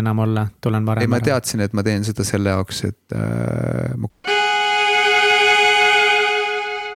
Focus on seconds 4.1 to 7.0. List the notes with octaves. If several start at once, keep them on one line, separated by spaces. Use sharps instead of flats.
G#4 F#5